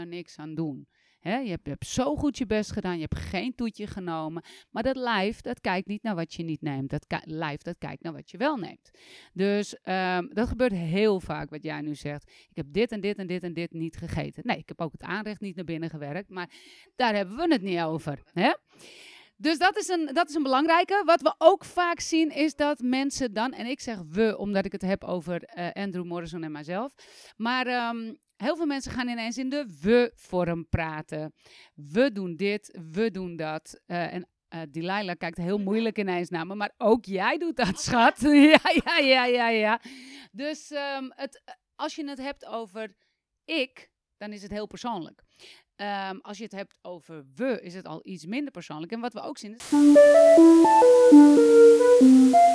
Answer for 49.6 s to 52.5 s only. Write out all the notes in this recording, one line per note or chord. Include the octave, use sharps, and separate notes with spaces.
D4
D5
E5
E4
A5
B4
D4
A#4
B4
C4
F5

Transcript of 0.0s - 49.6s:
er niks aan doen. Je, hebt, je, hebt, zo goed je best gedaan, je hebt geen toetje genomen. Maar dat lijf, dat kijkt niet naar wat je niet neemt. Dat lijf, dat kijkt naar wat je wel neemt. Dus um, dat gebeurt heel vaak, wat jij nu zegt. Ik heb dit en dit en dit en dit niet gegeten. Nee, ik heb ook het aanrecht niet naar binnen gewerkt. Maar daar hebben we het niet over. Dus dat is, een, dat is een belangrijke. Wat we ook vaak zien is dat mensen dan, en ik zeg we omdat ik het heb over uh, Andrew Morrison en mijzelf. Maar um, heel veel mensen gaan ineens in de we-vorm praten. We doen dit, we doen dat. Uh, en uh, Delilah kijkt heel moeilijk ineens naar me, maar ook jij doet dat, schat. ja, ja, ja, ja, ja. Dus um, het, als je het hebt over ik, dan is het heel persoonlijk. Um, als je het hebt over we, is het al iets minder persoonlijk. En wat we ook zien, is